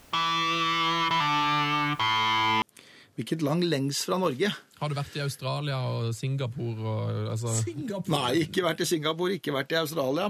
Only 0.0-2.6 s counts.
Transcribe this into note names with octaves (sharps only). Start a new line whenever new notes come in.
E3
E3
D3
A2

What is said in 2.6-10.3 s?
Hvilket land lengst fra Norge? Har du vært i Australia og Singapore? Og, altså... Singapore? Nei, ikke vært i Singapore, ikke vært i Australia.